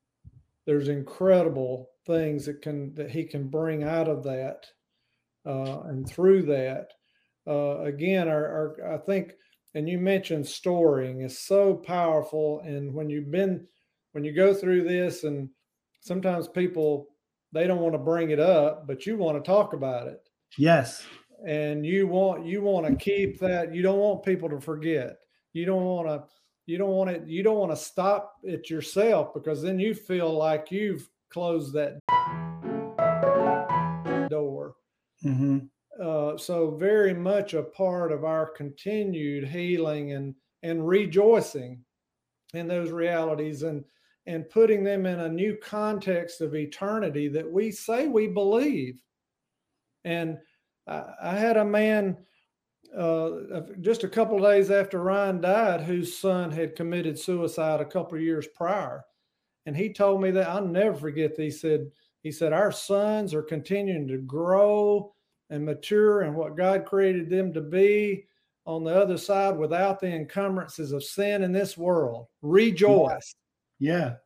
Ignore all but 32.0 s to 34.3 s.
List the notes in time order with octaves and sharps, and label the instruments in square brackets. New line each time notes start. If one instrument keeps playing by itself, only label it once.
[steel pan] B5
[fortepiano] E2
C#3 F#3 A3
[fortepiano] E2 [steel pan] E5
[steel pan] C#5
[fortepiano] C#3 F#3 A3
[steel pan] A5
F#5
[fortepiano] E2 [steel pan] B5
[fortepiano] E3 C#4 F#4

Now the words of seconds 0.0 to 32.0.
there's incredible things that can that he can bring out of that uh, and through that uh, again, our, our, I think, and you mentioned storing is so powerful. And when you've been, when you go through this, and sometimes people they don't want to bring it up, but you want to talk about it. Yes. And you want you want to keep that. You don't want people to forget. You don't want to. You don't want it. You don't want to stop it yourself because then you feel like you've closed that